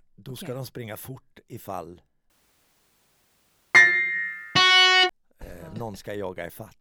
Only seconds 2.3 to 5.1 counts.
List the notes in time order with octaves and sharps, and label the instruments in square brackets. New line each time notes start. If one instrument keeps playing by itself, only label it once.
[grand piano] A6 A#6 C7
[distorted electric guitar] F#4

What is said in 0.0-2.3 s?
då ska de springa fort ifall